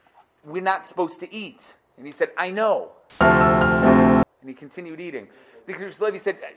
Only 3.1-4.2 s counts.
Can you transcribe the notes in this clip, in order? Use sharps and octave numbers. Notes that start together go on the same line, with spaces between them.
D2 C3 F3 A3 C4 F6
E6
F6
D2 C3 F3 A3 C4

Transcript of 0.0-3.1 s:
we're not supposed to eat? And he said, I know.